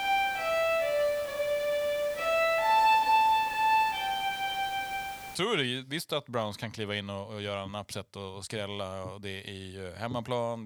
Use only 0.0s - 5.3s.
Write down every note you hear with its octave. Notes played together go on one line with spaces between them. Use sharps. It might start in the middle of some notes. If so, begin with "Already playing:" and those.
Already playing: G5
E5
D5
D5
E5
A5
A5
A5
G5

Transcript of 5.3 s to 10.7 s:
tror det, visst att Browns kan kliva in och, och göra en upset och, och skrälla. Och det är i hemmaplan,